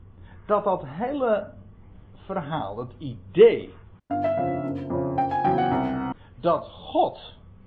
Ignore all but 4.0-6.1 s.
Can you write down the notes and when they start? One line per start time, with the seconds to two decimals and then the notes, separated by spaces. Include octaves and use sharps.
4.10 G1 F5
4.24 E5
4.37 F2 C#3 F5
4.64 F#1
4.90 F2 C#3
5.17 F#1 G5
5.31 G#5
5.44 E2 C#3 F#3 G5
5.58 F#5
5.71 C2